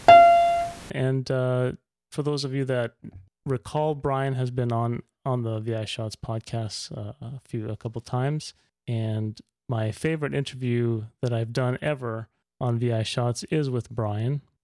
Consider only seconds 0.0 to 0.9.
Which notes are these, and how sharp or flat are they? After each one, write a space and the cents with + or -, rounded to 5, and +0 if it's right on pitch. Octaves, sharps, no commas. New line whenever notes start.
F5 -30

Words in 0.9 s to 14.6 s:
And uh, for those of you that recall, Brian has been on on the VI Shots podcast uh, a few a couple times, and my favorite interview that I've done ever on VI Shots is with Brian.